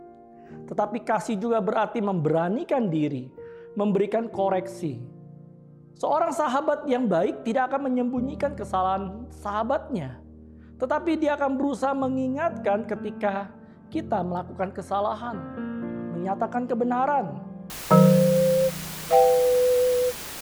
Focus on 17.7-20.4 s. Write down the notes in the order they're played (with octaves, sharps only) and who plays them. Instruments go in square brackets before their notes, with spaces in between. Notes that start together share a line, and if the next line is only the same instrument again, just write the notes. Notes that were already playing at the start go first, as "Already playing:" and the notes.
[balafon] D#3 F#3 [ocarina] C5
[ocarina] B4 [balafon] E5 G5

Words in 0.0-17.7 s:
Tetapi kasih juga berarti memberanikan diri, memberikan koreksi. Seorang sahabat yang baik tidak akan menyembunyikan kesalahan sahabatnya. Tetapi dia akan berusaha mengingatkan ketika kita melakukan kesalahan, menyatakan kebenaran,